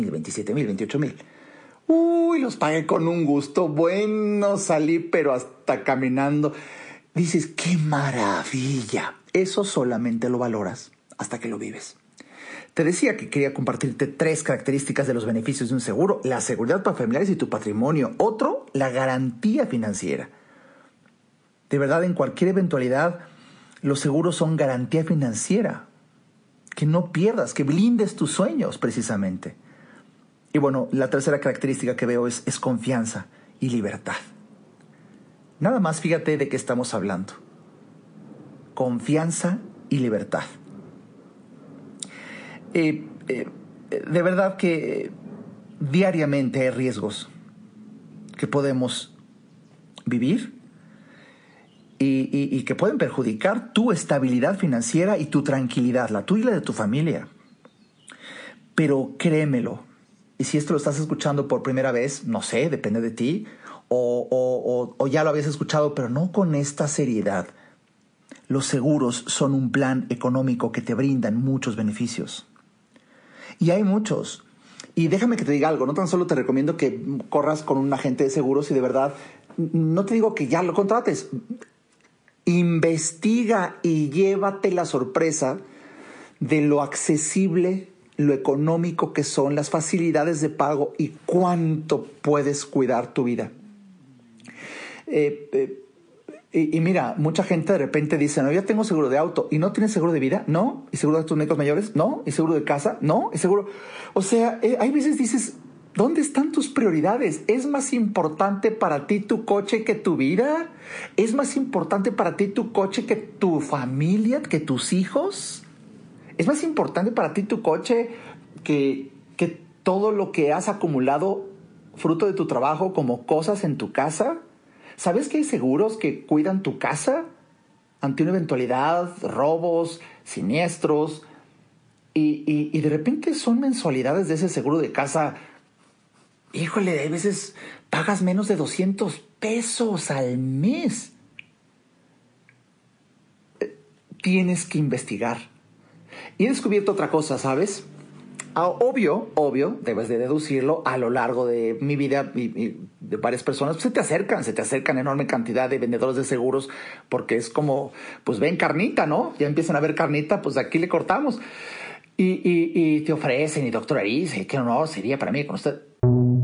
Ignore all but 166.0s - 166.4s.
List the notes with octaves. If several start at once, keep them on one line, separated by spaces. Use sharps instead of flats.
B2